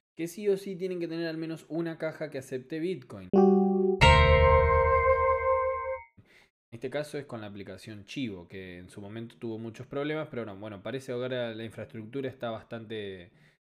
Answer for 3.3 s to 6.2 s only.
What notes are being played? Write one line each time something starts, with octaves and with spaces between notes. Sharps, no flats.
G3 F#4 G4
E1 D2 A#4 C5 E5 A#5 C7 C#7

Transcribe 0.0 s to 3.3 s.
que sí o sí tienen que tener al menos una caja que acepte Bitcoin.